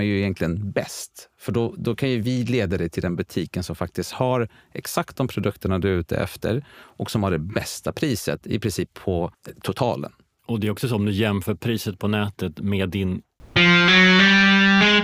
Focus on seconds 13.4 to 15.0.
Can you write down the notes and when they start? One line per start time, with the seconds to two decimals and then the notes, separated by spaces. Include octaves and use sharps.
13.56 F3
13.88 F#3
14.19 G3
14.81 G#3